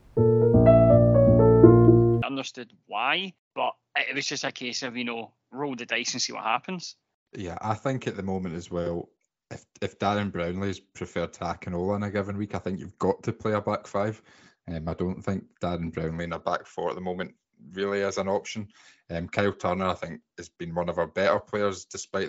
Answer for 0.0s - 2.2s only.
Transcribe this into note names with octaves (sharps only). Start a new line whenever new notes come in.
A#2 A4
A#4
A#1
E5
A#2 D5
C#5
A#1
A4
A#2 F4
F4